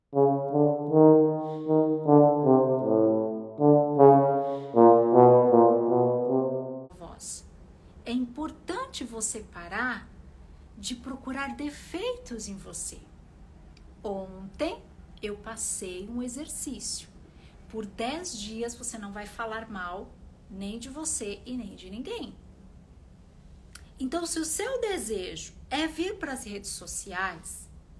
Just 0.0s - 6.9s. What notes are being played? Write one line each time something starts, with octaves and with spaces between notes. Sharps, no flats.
C#3
D3
D#3
D#3
D3
C3
A2
D3
C#3
A#2
B2
A#2
B2
C3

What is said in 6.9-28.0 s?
voz. É importante você parar de procurar defeitos em você. Ontem eu passei um exercício. Por 10 dias você não vai falar mal nem de você e nem de ninguém. Então, se o seu desejo é vir para as redes sociais,